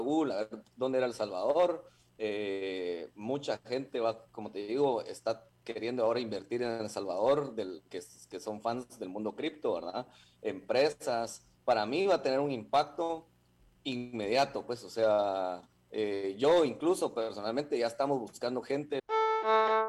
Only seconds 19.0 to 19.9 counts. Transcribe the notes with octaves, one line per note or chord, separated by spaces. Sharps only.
A4
A3